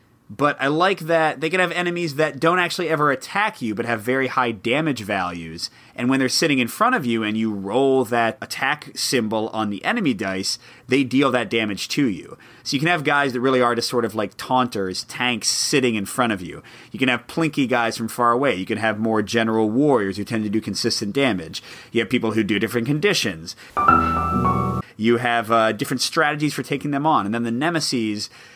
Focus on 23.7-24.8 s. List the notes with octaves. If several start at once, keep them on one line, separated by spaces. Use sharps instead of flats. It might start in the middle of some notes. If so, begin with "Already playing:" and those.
D6
E2 E6
D6
B2 F#3 A#3
C#6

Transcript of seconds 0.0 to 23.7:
But I like that they can have enemies that don't actually ever attack you, but have very high damage values. And when they're sitting in front of you and you roll that attack symbol on the enemy dice, they deal that damage to you. So you can have guys that really are just sort of like taunters, tanks sitting in front of you. You can have plinky guys from far away. You can have more general warriors who tend to do consistent damage. You have people who do different conditions.